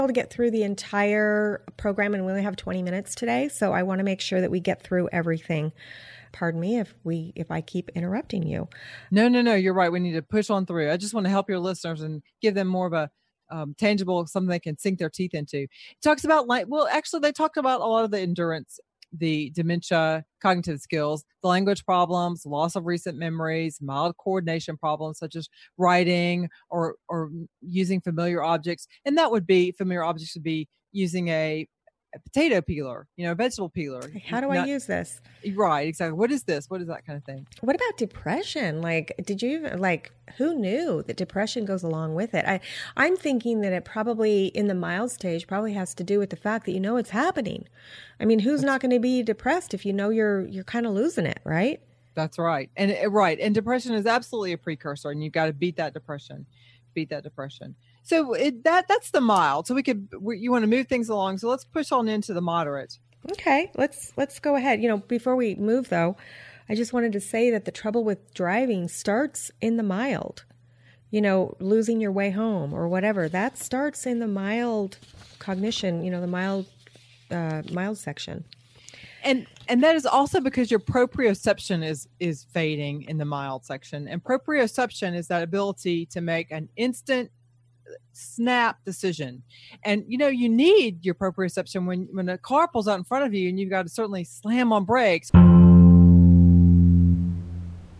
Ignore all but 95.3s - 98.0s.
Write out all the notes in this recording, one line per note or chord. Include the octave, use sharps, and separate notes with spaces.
F2 F3